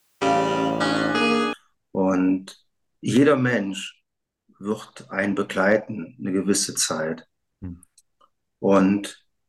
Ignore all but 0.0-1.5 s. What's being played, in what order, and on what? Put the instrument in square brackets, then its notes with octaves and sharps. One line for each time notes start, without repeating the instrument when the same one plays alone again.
[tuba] A1 [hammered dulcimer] C#3 [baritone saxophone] G3
[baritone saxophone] C#4 [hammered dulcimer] D4
[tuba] A#3 [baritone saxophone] G#4